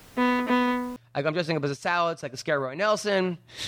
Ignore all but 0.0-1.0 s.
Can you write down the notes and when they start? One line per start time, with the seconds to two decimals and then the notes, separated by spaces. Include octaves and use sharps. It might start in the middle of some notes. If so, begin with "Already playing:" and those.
0.17 B3
0.48 B3